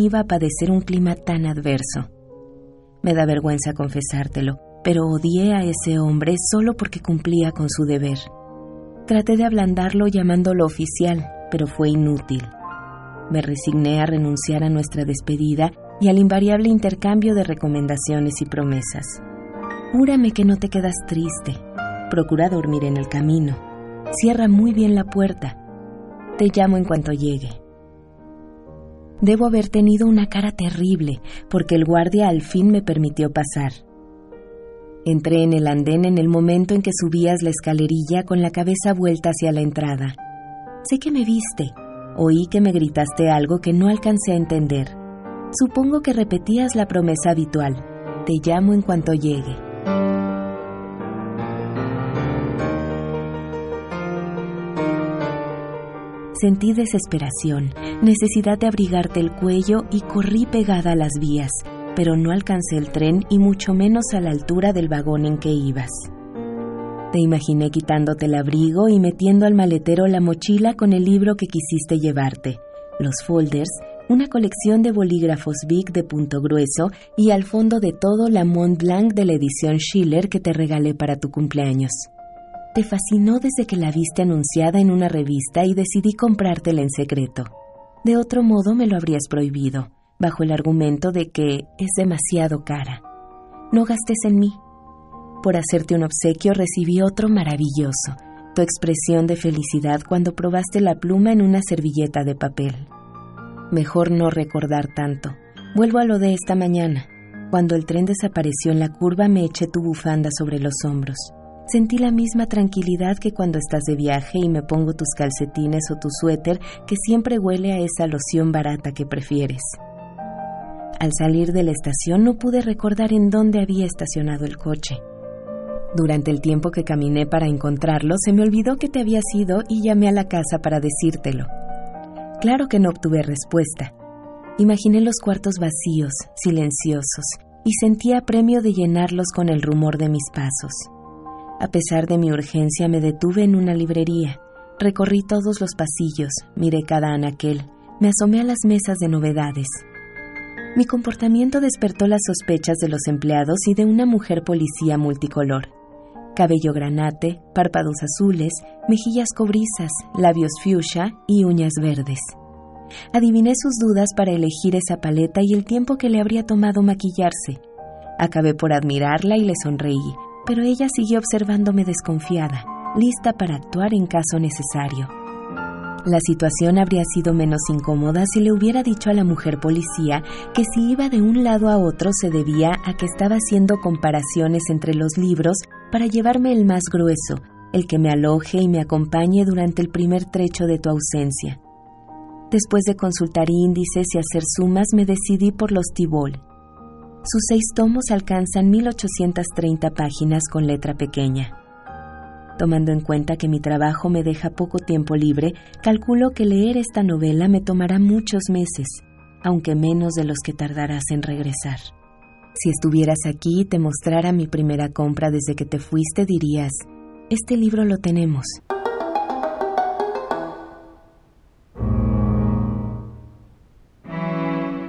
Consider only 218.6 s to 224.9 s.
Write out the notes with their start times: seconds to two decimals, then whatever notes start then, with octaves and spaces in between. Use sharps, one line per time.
218.70 G4
218.85 A#4
219.00 E4
219.15 G#5
219.30 C4
219.43 D#4
219.61 G4
219.78 F#5
220.00 G#4
220.15 C5
220.31 E3
221.77 A#1 D#2 G#2
224.07 E3 F#3 C#4 E4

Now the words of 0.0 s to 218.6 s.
iba a padecer un clima tan adverso. Me da vergüenza confesártelo, pero odié a ese hombre solo porque cumplía con su deber. Traté de ablandarlo llamándolo oficial, pero fue inútil. Me resigné a renunciar a nuestra despedida y al invariable intercambio de recomendaciones y promesas. Júrame que no te quedas triste. Procura dormir en el camino. Cierra muy bien la puerta. Te llamo en cuanto llegue. Debo haber tenido una cara terrible, porque el guardia al fin me permitió pasar. Entré en el andén en el momento en que subías la escalerilla con la cabeza vuelta hacia la entrada. Sé que me viste. Oí que me gritaste algo que no alcancé a entender. Supongo que repetías la promesa habitual. Te llamo en cuanto llegue. Sentí desesperación, necesidad de abrigarte el cuello y corrí pegada a las vías, pero no alcancé el tren y mucho menos a la altura del vagón en que ibas. Te imaginé quitándote el abrigo y metiendo al maletero la mochila con el libro que quisiste llevarte, los folders, una colección de bolígrafos Big de punto grueso y al fondo de todo la Mont Blanc de la edición Schiller que te regalé para tu cumpleaños. Te fascinó desde que la viste anunciada en una revista y decidí comprártela en secreto. De otro modo me lo habrías prohibido, bajo el argumento de que es demasiado cara. No gastes en mí. Por hacerte un obsequio recibí otro maravilloso, tu expresión de felicidad cuando probaste la pluma en una servilleta de papel. Mejor no recordar tanto. Vuelvo a lo de esta mañana. Cuando el tren desapareció en la curva me eché tu bufanda sobre los hombros. Sentí la misma tranquilidad que cuando estás de viaje y me pongo tus calcetines o tu suéter que siempre huele a esa loción barata que prefieres. Al salir de la estación no pude recordar en dónde había estacionado el coche. Durante el tiempo que caminé para encontrarlo, se me olvidó que te había ido y llamé a la casa para decírtelo. Claro que no obtuve respuesta. Imaginé los cuartos vacíos, silenciosos, y sentía premio de llenarlos con el rumor de mis pasos. A pesar de mi urgencia me detuve en una librería. Recorrí todos los pasillos, miré cada anaquel, me asomé a las mesas de novedades. Mi comportamiento despertó las sospechas de los empleados y de una mujer policía multicolor. Cabello granate, párpados azules, mejillas cobrizas, labios fuchsia y uñas verdes. Adiviné sus dudas para elegir esa paleta y el tiempo que le habría tomado maquillarse. Acabé por admirarla y le sonreí, pero ella siguió observándome desconfiada, lista para actuar en caso necesario. La situación habría sido menos incómoda si le hubiera dicho a la mujer policía que si iba de un lado a otro se debía a que estaba haciendo comparaciones entre los libros para llevarme el más grueso, el que me aloje y me acompañe durante el primer trecho de tu ausencia. Después de consultar índices y hacer sumas, me decidí por los Tibol, sus seis tomos alcanzan 1830 páginas con letra pequeña. Tomando en cuenta que mi trabajo me deja poco tiempo libre, calculo que leer esta novela me tomará muchos meses, aunque menos de los que tardarás en regresar. Si estuvieras aquí y te mostrara mi primera compra desde que te fuiste, dirías, este libro lo tenemos,